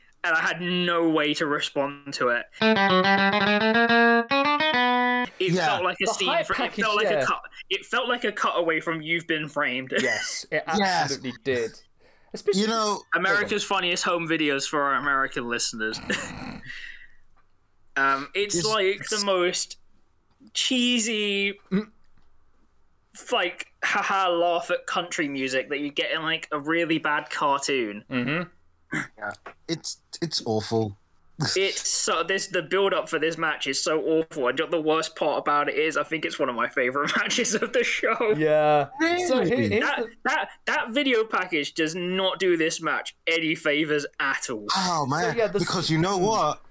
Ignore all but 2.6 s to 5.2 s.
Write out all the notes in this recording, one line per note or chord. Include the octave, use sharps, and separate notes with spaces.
A3
G3
F#3
G3
G3
G#3
G3
G#3
A3
A#3
A#3
C#4
D4
D#4
B3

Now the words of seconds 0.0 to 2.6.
And I had no way to respond to it.